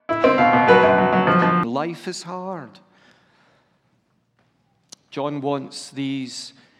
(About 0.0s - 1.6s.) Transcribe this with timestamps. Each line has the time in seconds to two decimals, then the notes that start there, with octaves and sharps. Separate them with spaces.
0.09 E4
0.24 C4
0.38 B2 F5
0.53 B2
0.67 F#3 B4
0.83 F#2
0.98 F#3
1.12 F#3
1.27 F3
1.42 F3